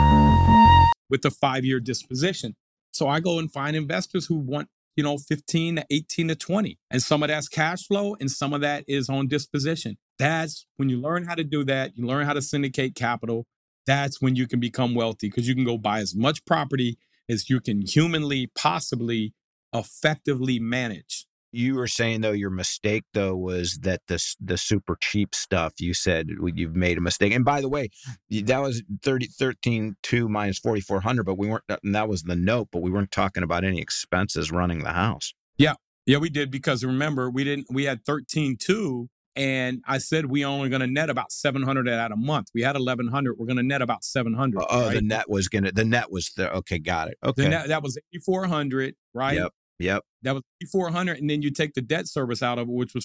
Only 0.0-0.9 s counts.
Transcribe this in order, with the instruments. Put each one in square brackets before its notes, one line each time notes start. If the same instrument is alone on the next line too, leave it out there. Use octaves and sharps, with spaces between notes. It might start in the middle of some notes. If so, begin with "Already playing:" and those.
Already playing: [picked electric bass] D2 [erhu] A#5
[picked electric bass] A3
F1
[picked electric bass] A3 [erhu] A#5
[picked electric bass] F1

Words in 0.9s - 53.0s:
With the five year disposition. So I go and find investors who want you know, 15 to 18 to 20. And some of that's cash flow and some of that is on disposition. That's when you learn how to do that, you learn how to syndicate capital. That's when you can become wealthy because you can go buy as much property as you can humanly, possibly, effectively manage. You were saying though your mistake though was that this the super cheap stuff you said you've made a mistake. And by the way, that was 30 13 2 minus 4400 but we weren't and that was the note but we weren't talking about any expenses running the house. Yeah, yeah we did because remember, we didn't we had 13 2 and I said we only going to net about 700 at a month. We had 1100, we're going to net about 700. Oh, oh right? the net was going to the net was the okay, got it. Okay. The net- that was 8400, right? Yep. Yep. That was 400 and then you take the debt service out of it which was